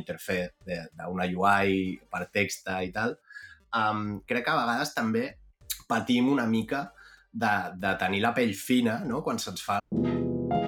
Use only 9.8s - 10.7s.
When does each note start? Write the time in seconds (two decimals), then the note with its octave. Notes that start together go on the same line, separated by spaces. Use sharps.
9.92 E2 C3 F3 G#3 B3
10.51 E3 G#3 F5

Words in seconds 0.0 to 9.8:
interfaz, d'una UI per text i tal, um, crec que a vegades també patim una mica de, de tenir la pell fina, no? quan se'ns fa